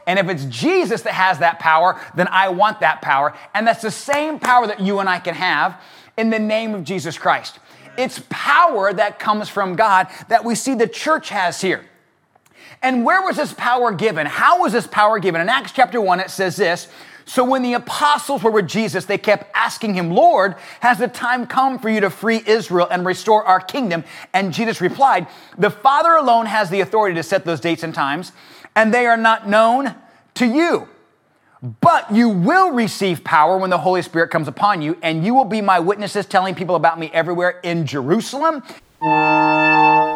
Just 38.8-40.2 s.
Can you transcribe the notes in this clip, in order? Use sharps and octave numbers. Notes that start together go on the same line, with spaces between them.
D#3 A5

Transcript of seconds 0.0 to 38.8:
And if it's Jesus that has that power, then I want that power. And that's the same power that you and I can have in the name of Jesus Christ. It's power that comes from God that we see the church has here. And where was this power given? How was this power given? In Acts chapter 1, it says this so when the apostles were with Jesus, they kept asking him, Lord, has the time come for you to free Israel and restore our kingdom? And Jesus replied, The Father alone has the authority to set those dates and times, and they are not known to you. But you will receive power when the Holy Spirit comes upon you, and you will be my witnesses, telling people about me everywhere in Jerusalem,